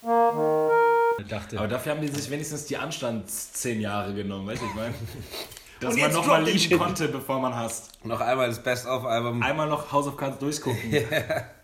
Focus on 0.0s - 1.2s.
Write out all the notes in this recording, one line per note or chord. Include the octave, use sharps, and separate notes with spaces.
A#3
D#3
A#4